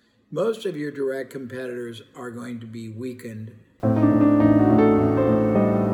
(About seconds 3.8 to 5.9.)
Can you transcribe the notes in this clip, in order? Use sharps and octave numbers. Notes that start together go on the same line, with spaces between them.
A2 C4
D#4
D4
A2
D4
A1 D#4
F#4
A2
A4
A1
C5
A2
G3 D#5